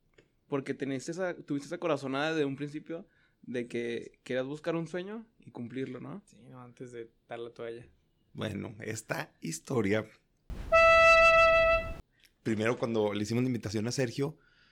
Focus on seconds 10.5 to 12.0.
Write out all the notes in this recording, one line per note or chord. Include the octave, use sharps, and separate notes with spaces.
E5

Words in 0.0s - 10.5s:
porque teniste esa, tuviste esa corazonada de un principio de que querías buscar un sueño y cumplirlo, ¿no? Sí, antes de dar la toalla. Bueno, esta historia,